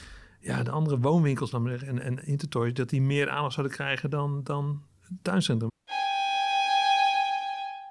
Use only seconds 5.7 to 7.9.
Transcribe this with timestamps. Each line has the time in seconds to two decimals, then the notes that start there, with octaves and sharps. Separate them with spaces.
5.89 G5 G#5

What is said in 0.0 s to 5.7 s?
ja, de andere woonwinkels maar zeggen, en, en Intertoys, dat die meer aandacht zouden krijgen dan, dan het tuincentrum.